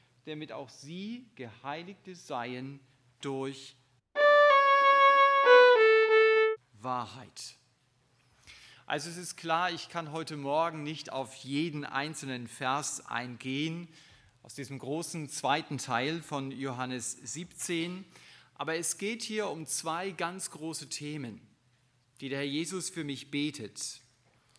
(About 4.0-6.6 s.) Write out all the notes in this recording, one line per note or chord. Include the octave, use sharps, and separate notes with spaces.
D5
C#5
B4
A4
A4